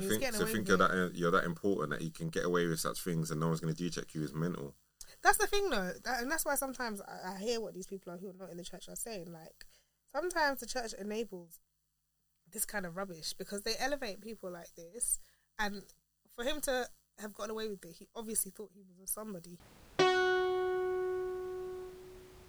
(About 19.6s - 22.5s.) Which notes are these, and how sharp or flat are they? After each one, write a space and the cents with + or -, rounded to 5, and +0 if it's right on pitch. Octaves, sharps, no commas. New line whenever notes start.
F#4 -5